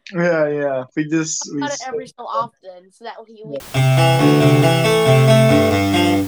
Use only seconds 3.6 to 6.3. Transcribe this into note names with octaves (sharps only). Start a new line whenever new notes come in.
C3
E3
D2
C3
E3
A3
C3
A3
G2
G2
F3